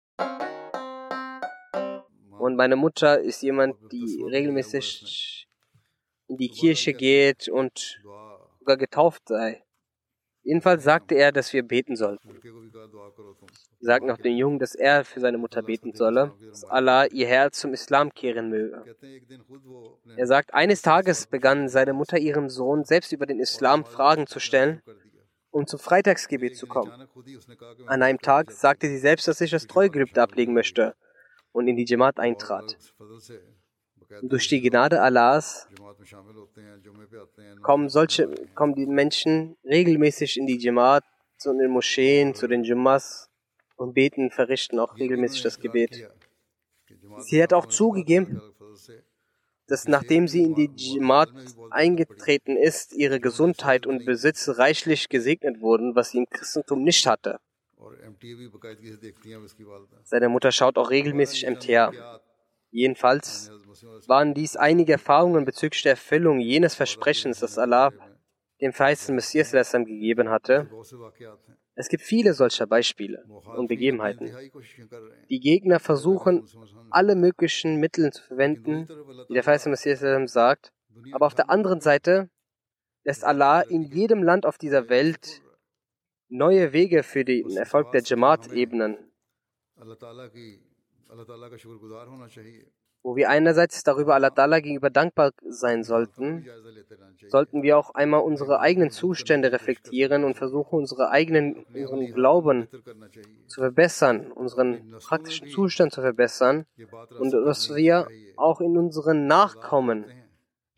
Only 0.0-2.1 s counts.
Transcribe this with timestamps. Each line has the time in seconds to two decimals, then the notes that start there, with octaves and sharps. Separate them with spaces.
0.19 C4 C#4 F5
0.40 D#3 C#4 F#4
0.74 C4
1.11 C4
1.42 F#5
1.74 G3 C4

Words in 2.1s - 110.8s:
Und meine Mutter ist jemand, die regelmäßig in die Kirche geht und sogar getauft sei. Jedenfalls sagte er, dass wir beten sollten. Sagt noch den Jungen, dass er für seine Mutter beten solle, dass Allah ihr Herz zum Islam kehren möge. Er sagt, eines Tages begann seine Mutter ihrem Sohn selbst über den Islam Fragen zu stellen um zum Freitagsgebet zu kommen. An einem Tag sagte sie selbst, dass ich das Treugelübde ablegen möchte und in die Jamaat eintrat durch die Gnade Allahs kommen solche, kommen die Menschen regelmäßig in die Jamaat, zu den Moscheen, zu den Jumas und beten, verrichten auch regelmäßig das Gebet. Sie hat auch zugegeben, dass nachdem sie in die Jamaat eingetreten ist, ihre Gesundheit und Besitz reichlich gesegnet wurden, was sie im Christentum nicht hatte. Seine Mutter schaut auch regelmäßig MTA. Jedenfalls waren dies einige Erfahrungen bezüglich der Erfüllung jenes Versprechens, das Allah dem verheißten Messias gegeben hatte. Es gibt viele solcher Beispiele und Begebenheiten. Die Gegner versuchen, alle möglichen Mittel zu verwenden, wie der verheißene Messias sagt, aber auf der anderen Seite lässt Allah in jedem Land auf dieser Welt neue Wege für den Erfolg der Jamaat ebnen. Wo wir einerseits darüber Allah Ta'ala gegenüber dankbar sein sollten, sollten wir auch einmal unsere eigenen Zustände reflektieren und versuchen, unsere eigenen, unseren Glauben zu verbessern, unseren praktischen Zustand zu verbessern und dass wir auch in unseren Nachkommen